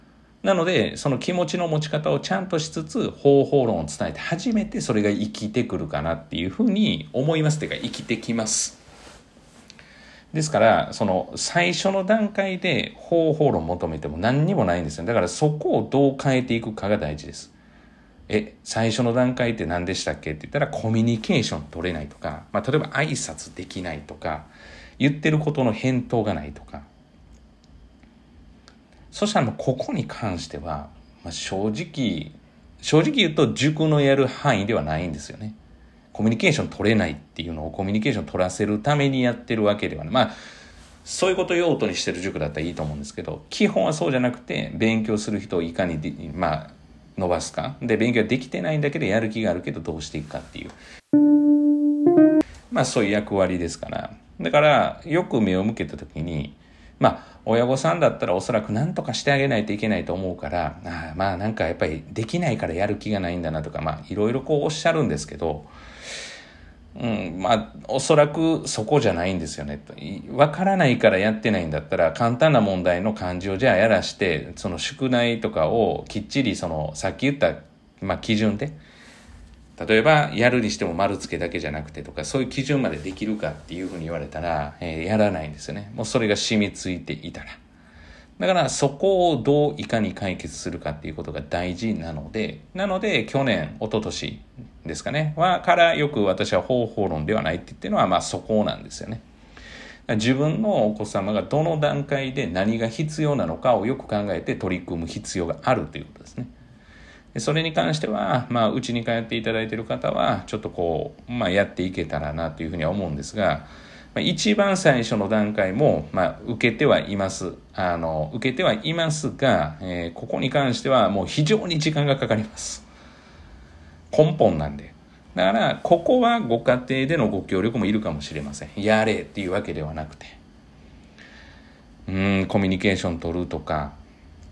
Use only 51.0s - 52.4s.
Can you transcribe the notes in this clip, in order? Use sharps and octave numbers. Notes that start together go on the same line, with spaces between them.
D4
F4
D#4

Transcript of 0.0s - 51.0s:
なので、その気持ちの持ち方をちゃんとしつつ、方法論を伝えて、初めてそれが生きてくるかなっていうふうに思いますというか、生きてきます。ですから、その最初の段階で方法論求めても何にもないんですよ。だからそこをどう変えていくかが大事です。え、最初の段階って何でしたっけって言ったらコミュニケーション取れないとか、まあ例えば挨拶できないとか、言ってることの返答がないとか。そしたらもうここに関しては、まあ、正直、正直言うと塾のやる範囲ではないんですよね。コミュニケーション取れないっていうのをコミュニケーション取らせるためにやってるわけではない。まあ、そういうことを用途にしてる塾だったらいいと思うんですけど、基本はそうじゃなくて、勉強する人をいかにで、まあ、伸ばすか。で、勉強できてないんだけど、やる気があるけどどうしていくかっていう。